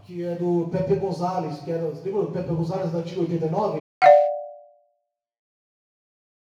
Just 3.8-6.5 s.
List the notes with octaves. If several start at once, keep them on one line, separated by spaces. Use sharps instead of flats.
D5 F5 F#5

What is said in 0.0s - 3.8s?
que é do Pepe Gonzalez, que era, você lembra do Pepe Gonzalez da antiga 89?